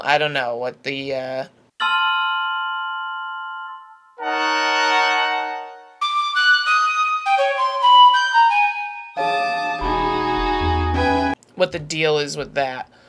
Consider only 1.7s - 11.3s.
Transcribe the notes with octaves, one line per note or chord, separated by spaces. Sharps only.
A5 C6 E6 F6 A6 F#7
D#4 A#4 C#5 F#5 A5
D6
F#6
D#6
G5
C#5
C6
B5
G6
A#5
G#5
G#4 C#5 F5 A5 D6 D#6
E1 D#4 F#4 G#4 B5
E2
C#4 B4 E5 G5 G#5